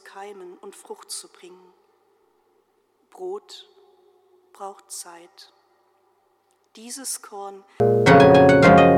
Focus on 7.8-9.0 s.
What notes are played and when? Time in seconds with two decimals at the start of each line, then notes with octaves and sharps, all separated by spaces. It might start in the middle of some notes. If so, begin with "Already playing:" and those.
Already playing: A#2 G#3
8.06 F2 C#3 F#3 F#5
8.20 G#5
8.34 G#5
8.49 F#5
8.62 F#2 F3 G#3 F5
8.78 D#5